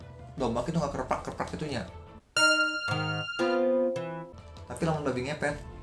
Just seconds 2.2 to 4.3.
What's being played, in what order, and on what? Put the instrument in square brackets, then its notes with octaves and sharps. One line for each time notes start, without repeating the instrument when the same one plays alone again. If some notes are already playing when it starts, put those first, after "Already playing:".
[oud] D#4 [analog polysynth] F6
[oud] G#2 D#3
B3 C4 F4
E3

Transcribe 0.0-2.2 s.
domba itu nggak kerpak kerpak itunya